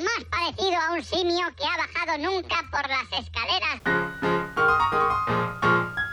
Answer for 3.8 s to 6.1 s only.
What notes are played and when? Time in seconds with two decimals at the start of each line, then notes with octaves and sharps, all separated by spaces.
3.86 C#3 F3 G#3 F#6 A#6
4.22 C#3 F3 G#3
4.56 D#3 G#3 C#6 F6
4.68 C6 D#6
4.80 A#5 C#6
4.92 D#3 G#3 D#6
5.00 C#6
5.10 C6 D#6
5.27 A#2 F3 G#3
5.62 A#2 F3 G#3 C#6 F6
5.97 G#6